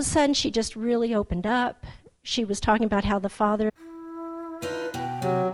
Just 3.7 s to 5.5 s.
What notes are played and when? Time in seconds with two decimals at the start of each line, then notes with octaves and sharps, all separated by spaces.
3.77 E4
4.62 D4 D#4 F4 B4
4.94 B2 G5
5.22 C3 F#3 G4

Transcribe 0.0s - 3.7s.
sudden, she just really opened up she was talking about how the father